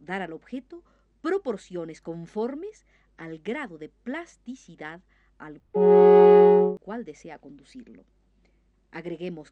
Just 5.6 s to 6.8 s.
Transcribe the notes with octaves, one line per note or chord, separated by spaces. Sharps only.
F#3 G#4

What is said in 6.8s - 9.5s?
cual desea conducirlo. Agreguemos